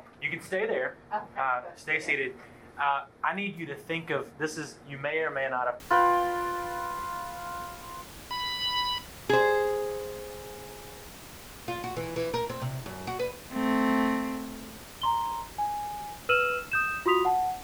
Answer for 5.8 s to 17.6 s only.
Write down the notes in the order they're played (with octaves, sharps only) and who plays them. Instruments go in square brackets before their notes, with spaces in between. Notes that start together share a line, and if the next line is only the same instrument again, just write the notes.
[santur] F4 B4 G5
[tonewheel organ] B5
[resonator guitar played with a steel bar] G#4 C5
[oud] F4
F#4
E3
E3
A#4
C4
C3
F#2
F#4
B4
[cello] A3 C4
[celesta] A#5 C6 G7
G#5
B4 E6 F6 D#7 E7 F#7
D#6 G6 E7
F4 F#4 C6 D#6 B6 F7
F#5 A5